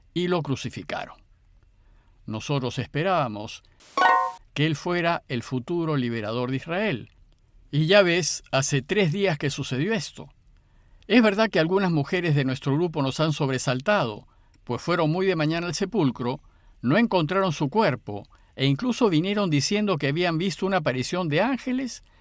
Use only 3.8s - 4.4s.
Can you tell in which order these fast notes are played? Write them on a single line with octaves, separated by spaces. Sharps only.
C#6 F#5 A#5 C5